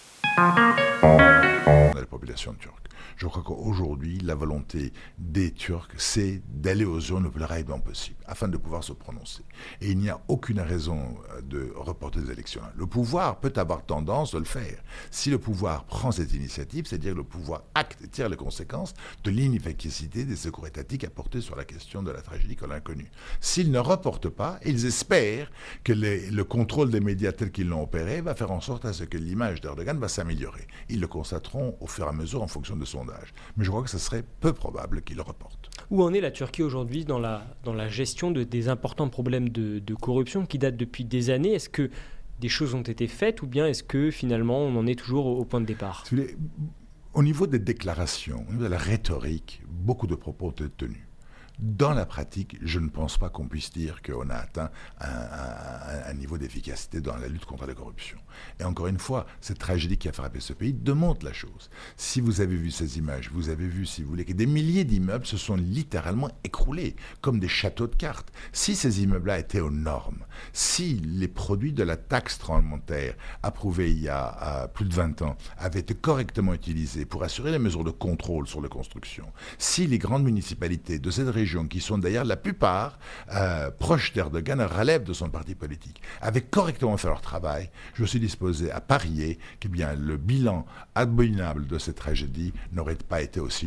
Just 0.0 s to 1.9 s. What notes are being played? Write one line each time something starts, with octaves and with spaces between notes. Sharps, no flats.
G#5
F3
A#3
C#5
D#2
C#4
F#4
D2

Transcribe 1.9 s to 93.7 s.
de la population turque. Je crois qu'aujourd'hui, la volonté des Turcs, c'est d'aller aux zones le plus rapidement possible, afin de pouvoir se prononcer. Et il n'y a aucune raison euh, de reporter les élections. Le pouvoir peut avoir tendance de le faire. Si le pouvoir prend cette initiative, c'est-à-dire le pouvoir acte et tire les conséquences de l'inefficacité des secours étatiques à sur la question de la tragédie qu'on a. S'ils ne reportent pas, ils espèrent que le contrôle des médias tel qu'ils l'ont opéré va faire en sorte à ce que l'image d'Erdogan va s'améliorer. Ils le constateront au fur et à mesure en fonction de sondages. Mais je crois que ce serait peu probable qu'ils le reportent. Où en est la Turquie aujourd'hui dans la, dans la gestion de, des importants problèmes de, corruption qui datent depuis des années? Est-ce que des choses ont été faites ou bien est-ce que finalement on en est toujours au, point de départ? Au niveau des déclarations, au niveau de la rhétorique, beaucoup de propos ont été tenus. Dans la pratique, je ne pense pas qu'on puisse dire qu'on a atteint un, niveau d'efficacité dans la lutte contre la corruption. Et encore une fois, cette tragédie qui a frappé ce pays démontre la chose. Si vous avez vu ces images, vous avez vu, si vous voulez, que des milliers d'immeubles se sont littéralement écroulés, comme des châteaux de cartes. Si ces immeubles-là étaient aux normes, si les produits de la taxe tremblementaire approuvée il y a plus de 20 ans avaient été correctement utilisés pour assurer les mesures de contrôle sur les constructions, si les grandes municipalités de cette région qui sont d'ailleurs la plupart euh, proches d'Erdogan, relèvent de son parti politique, avaient correctement fait leur travail, je suis disposé à parier que bien, le bilan abominable de cette tragédie n'aurait pas été aussi